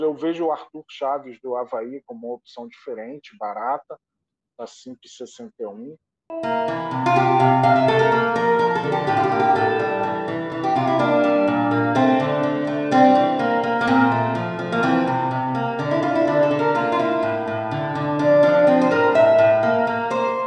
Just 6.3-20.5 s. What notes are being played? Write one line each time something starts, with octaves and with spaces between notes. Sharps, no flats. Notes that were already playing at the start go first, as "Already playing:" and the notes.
Already playing: E4
A#3
E3
C3
F4
C3 G4
C3 F5
C3 F5
E5
A3 A4
A#4
A#3
F3 A#4
F3 A#4
A4
D3
G4
A2 G4
F4
G4
A#3
G4
A2 A4
G3
E3
E3
E3
G4
C3 F4
E4
A#3 D4
G3
A#2
A#3
A3 C4
D3
D3
A3
G3 C4
E3
A#3
A#3
A#3
A#2 C4
A3
F3
F3
A#3
E3 C4
C3
C3
A#3
D3 D4
E4
D3 F4
E4
D3 D4
A4
D3
A#4
A#3 F4
F4
A#3 E4
A2
A2
D3
D3
F3 D4
F3 D4
F3 C4
C5
A2 A#4
A2 E5
A2
A#3
A#3
A#3 C5